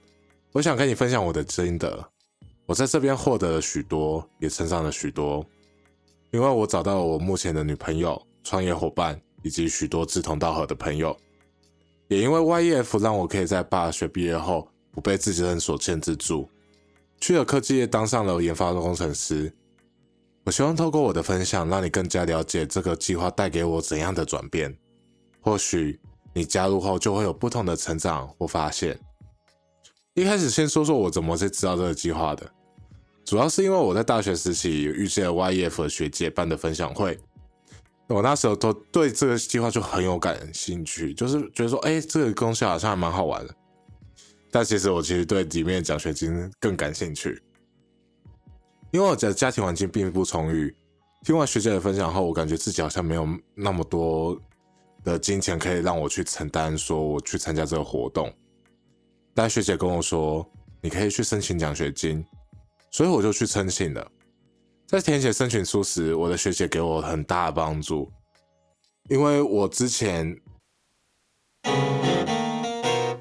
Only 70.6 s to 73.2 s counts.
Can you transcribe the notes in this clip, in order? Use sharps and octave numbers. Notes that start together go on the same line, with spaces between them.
C2 C#3 A3 B3 C#4
F2 G#2 D3 D#3 F3 F#3
D#3 A3 A#3
A#3
B2 D#4 F4 A#4 C5 C#5